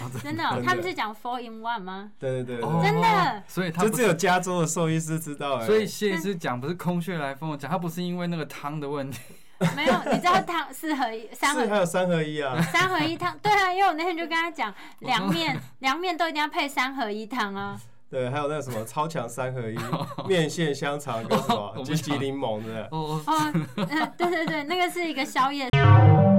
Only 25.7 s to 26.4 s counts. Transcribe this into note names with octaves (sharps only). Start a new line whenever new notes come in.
C#3
G#2
A2
D#3
G3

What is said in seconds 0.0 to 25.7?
真的，他们是讲 Four in One 吗？对对对，真的。所以他就只有加州的兽医师知道。所以谢医师讲不是空穴来风讲，他不是因为那个汤的问题。没有，你知道汤四合一，三合一还有三合一啊？三合一汤，对啊，因为我那天就跟他讲，凉面 凉面都一定要配三合一汤啊。对，还有那个什么超强三合一面线香肠跟什么 吉吉柠檬的。哦哦，对对对，那个是一个宵夜。